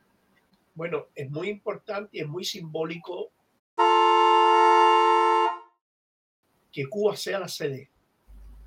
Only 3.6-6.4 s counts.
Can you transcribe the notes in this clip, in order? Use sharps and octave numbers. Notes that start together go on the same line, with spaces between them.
F4 A4 A#5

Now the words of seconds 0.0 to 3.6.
Bueno, es muy importante y es muy simbólico